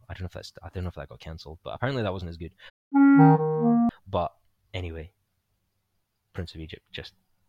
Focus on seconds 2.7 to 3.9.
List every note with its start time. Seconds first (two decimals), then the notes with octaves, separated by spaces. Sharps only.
2.94 C#4
3.16 D#3
3.37 D#3
3.58 A#3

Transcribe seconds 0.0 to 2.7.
I don't know if that's I don't know if that got cancelled, but apparently that wasn't as good.